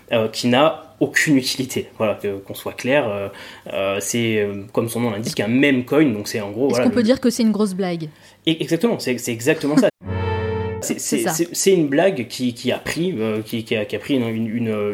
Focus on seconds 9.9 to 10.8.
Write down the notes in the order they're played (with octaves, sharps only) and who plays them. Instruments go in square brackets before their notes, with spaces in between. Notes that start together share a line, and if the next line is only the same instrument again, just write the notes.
[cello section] F#2 A2 A4 A#4